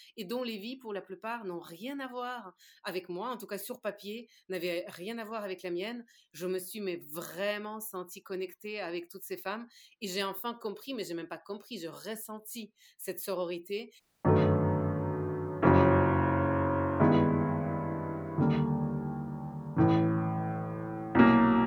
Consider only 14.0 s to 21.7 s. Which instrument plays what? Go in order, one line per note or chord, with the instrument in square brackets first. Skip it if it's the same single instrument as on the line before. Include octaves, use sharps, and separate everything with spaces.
[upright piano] G1 F#2 D#3 F#3 A3
F#1 F2 C#3 F#3
G2 D#3 G#3 B3 E4
D#2 D3 G3 A#3
A1 A2 E3
C2 B2 F#3 A#3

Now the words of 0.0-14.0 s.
et dont les vies, pour la plupart, n'ont rien à voir avec moi, en tout cas sur papier, n'avaient rien à voir avec la mienne, je me suis mais vraiment sentie connectée avec toutes ces femmes. Et j'ai enfin compris, mais j'ai même pas compris, je ressentis cette sororité.